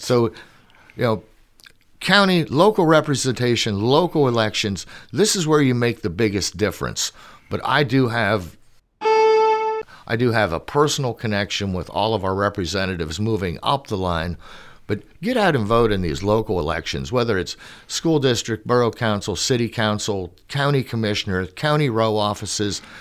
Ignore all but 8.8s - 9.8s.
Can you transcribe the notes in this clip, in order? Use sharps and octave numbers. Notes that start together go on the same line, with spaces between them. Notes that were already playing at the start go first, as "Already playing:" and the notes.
A4